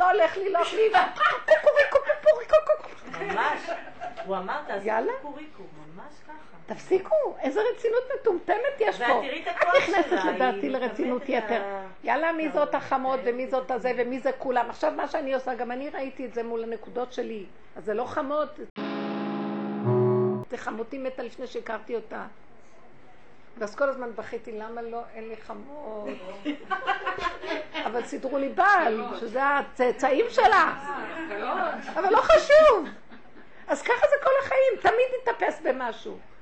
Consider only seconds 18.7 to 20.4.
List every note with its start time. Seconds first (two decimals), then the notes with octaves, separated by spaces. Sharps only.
18.78 G#3 C#4 E4
19.85 B2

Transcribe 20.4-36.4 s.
חמותי מתה לפני שהכרתי אותה. ואז כל הזמן בכיתי, למה לא, אין לי חמות. אבל סידרו לי בעל, שזה הצאצאים שלה. אבל לא חשוב. אז ככה זה כל החיים, תמיד נתאפס במשהו.